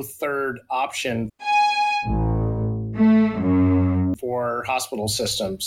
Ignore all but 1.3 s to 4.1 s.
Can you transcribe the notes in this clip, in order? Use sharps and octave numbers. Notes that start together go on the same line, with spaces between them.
G#5
A1
A3
F#2